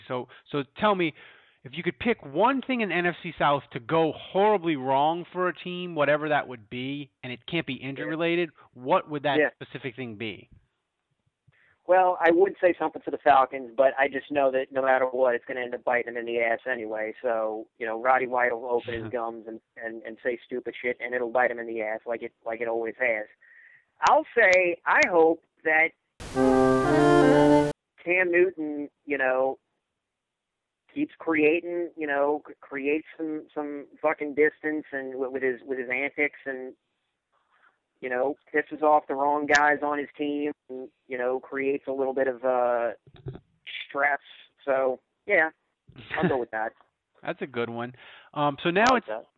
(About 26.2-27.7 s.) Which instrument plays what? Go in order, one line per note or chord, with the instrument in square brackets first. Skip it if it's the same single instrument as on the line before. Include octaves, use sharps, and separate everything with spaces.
[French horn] C3 [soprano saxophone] G4
[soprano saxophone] G#4
G4
[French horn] D3 [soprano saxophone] F4
[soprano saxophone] D#4
F4
C4
D4
D4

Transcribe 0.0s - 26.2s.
So so tell me if you could pick one thing in NFC South to go horribly wrong for a team, whatever that would be, and it can't be injury related, what would that Yeah. specific thing be? Well, I would say something for the Falcons, but I just know that no matter what, it's going to end up biting them in the ass anyway. So, you know, Roddy White will open his gums and, and and say stupid shit, and it'll bite him in the ass like it like it always has. I'll say I hope that